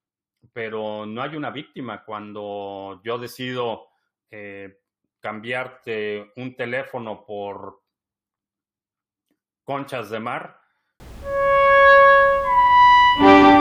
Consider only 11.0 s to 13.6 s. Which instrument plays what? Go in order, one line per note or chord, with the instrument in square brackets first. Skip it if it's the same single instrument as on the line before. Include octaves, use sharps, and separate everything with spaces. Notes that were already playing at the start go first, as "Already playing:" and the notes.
[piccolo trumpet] C#5
B5
[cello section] D4 G4